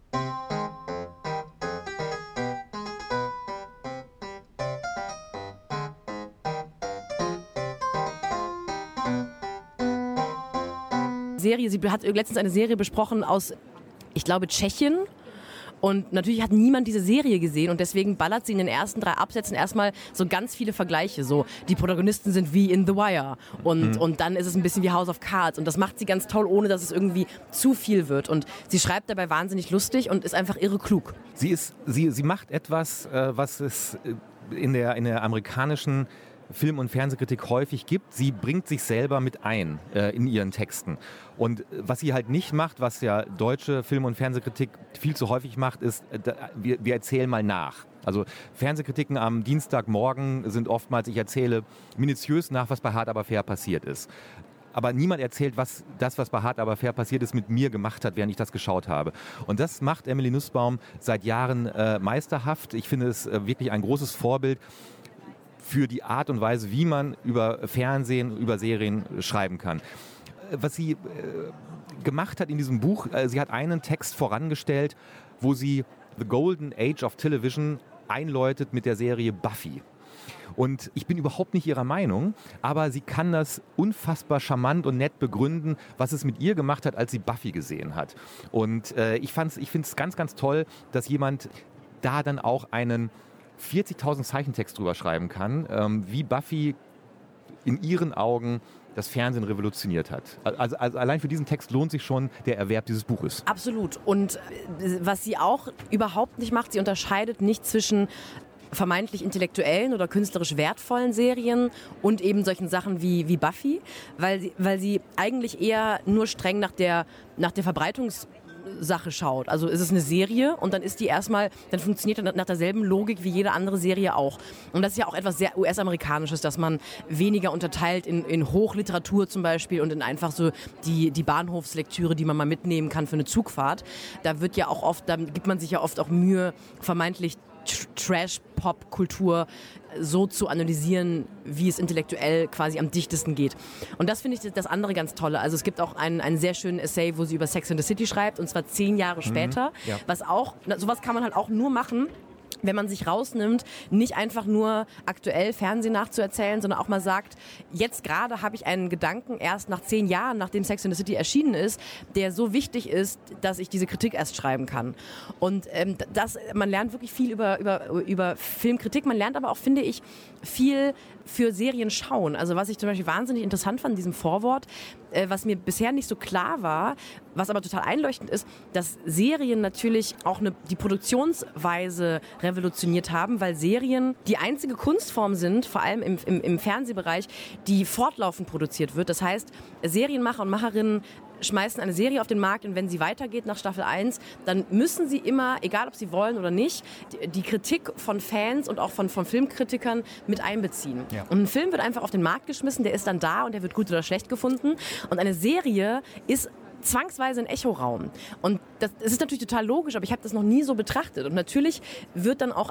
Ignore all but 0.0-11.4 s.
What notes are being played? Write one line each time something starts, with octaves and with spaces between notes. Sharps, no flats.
C3 C4
D#3 G#3
F2
D#3 G3
F2 G#4
G4
D#3 G3
G#4
B2 G4
G#3
G#4
G#4
B2 B4
G3
C3
G3
C3 D5
F5
G3
D#5
G2
D3 G#3
G#2
D#3 G3
G2 F5
D5
F3 G#3 D#5
C3 D5
C5
D#3 G3
D#4
G4
G#2 F4
G3 D#4
C4
B2 D4
G3
G2 B3
D#3 G3 C4
F2 C4
C3 G3 B3